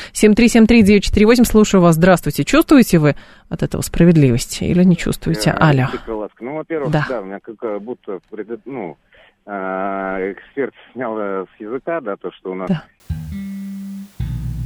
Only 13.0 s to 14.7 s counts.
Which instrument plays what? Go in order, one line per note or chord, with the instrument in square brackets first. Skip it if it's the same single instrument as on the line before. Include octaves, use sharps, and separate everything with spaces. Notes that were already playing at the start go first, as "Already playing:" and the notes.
[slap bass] D#2
G3
A#1 B2 D#3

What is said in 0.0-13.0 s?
7373948, слушаю вас, здравствуйте. Чувствуете вы от этого справедливости или не чувствуете? Э, Алло. Ну, во-первых, да. да, у меня как э, будто, ну, э, эксперт снял с языка, да, то, что у нас да